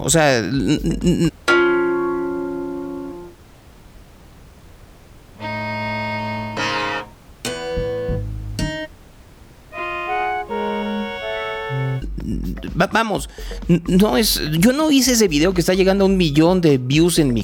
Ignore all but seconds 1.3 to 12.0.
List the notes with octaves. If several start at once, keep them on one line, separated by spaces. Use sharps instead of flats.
F3 C#4
A2 D#4
G#2 C#3 A#3
E2 B3
A2
G#1 G#2
E3 D4 D#4
F4 D#5
G#4 F#5
G#3 A#4 C#5 F#5
A#4
A4 E5
C3